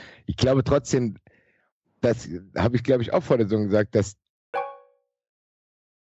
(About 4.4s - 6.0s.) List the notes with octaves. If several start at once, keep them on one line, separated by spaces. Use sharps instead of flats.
B4 C#5 G5 G#5 C#6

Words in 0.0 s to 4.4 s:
Ich glaube trotzdem, das habe ich glaube ich auch vor der Saison gesagt, dass